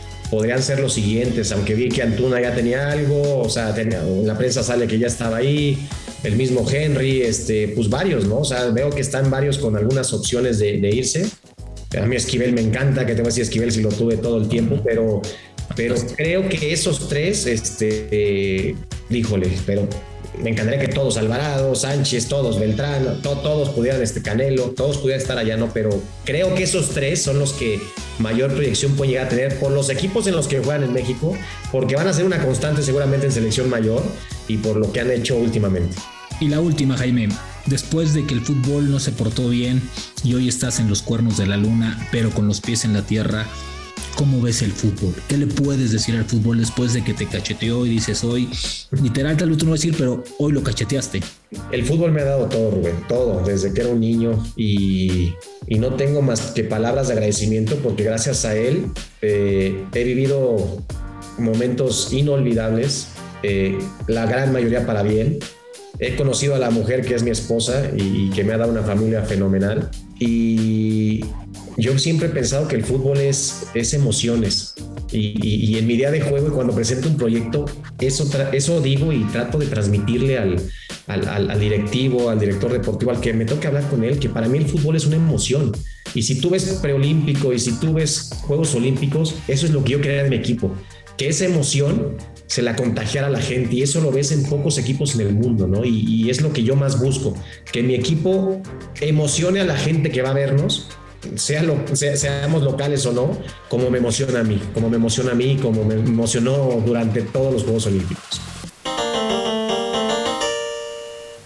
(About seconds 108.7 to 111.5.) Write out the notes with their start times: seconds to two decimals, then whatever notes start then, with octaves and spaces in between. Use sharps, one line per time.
108.86 C4 D#4
108.98 A#3 D4
109.14 A3 C4
109.30 G3 A#3
109.45 A3
109.69 G3 A#3
109.93 A3 C4
110.09 A#3 D4
110.25 C4 D#4
110.41 A#4 D5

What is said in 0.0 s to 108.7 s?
podrían ser los siguientes, aunque vi que Antuna ya tenía algo, o sea, la prensa sale que ya estaba ahí, el mismo Henry, este, pues varios, ¿no? O sea, veo que están varios con algunas opciones de, irse. A mí Esquivel me encanta, que te voy a decir Esquivel si lo tuve todo el tiempo, pero pero creo que esos tres, este, eh, díjole, pero me encantaría que todos, Alvarado, Sánchez, todos, Beltrán, todos pudieran, este Canelo, todos pudieran estar allá, ¿no? Pero creo que esos tres son los que mayor proyección pueden llegar a tener por los equipos en los que juegan en México, porque van a ser una constante seguramente en selección mayor y por lo que han hecho últimamente. Y la última, Jaime, después de que el fútbol no se portó bien y hoy estás en los cuernos de la luna, pero con los pies en la tierra, ¿Cómo ves el fútbol? ¿Qué le puedes decir al fútbol después de que te cacheteó y dices hoy, literal tal vez tú no vas a decir, pero hoy lo cacheteaste? El fútbol me ha dado todo, Rubén, todo, desde que era un niño y, y no tengo más que palabras de agradecimiento porque gracias a él eh, he vivido momentos inolvidables, eh, la gran mayoría para bien. He conocido a la mujer que es mi esposa y que me ha dado una familia fenomenal. Y yo siempre he pensado que el fútbol es, es emociones. Y, en mi día de juego y cuando presento un proyecto, eso, eso digo y trato de transmitirle al, al, directivo, al director deportivo, al que me toque hablar con él, que para mí el fútbol es una emoción. Y si tú ves preolímpico y si tú ves Juegos Olímpicos, eso es lo que yo quería en mi equipo, que esa emoción se la contagiara a la gente y eso lo ves en pocos equipos en el mundo, ¿no? Y es lo que yo más busco, que mi equipo emocione a la gente que va a vernos sea lo, seamos locales o no, como me emociona a mí, como me emociona a mí, como me emocionó durante todos los Juegos Olímpicos.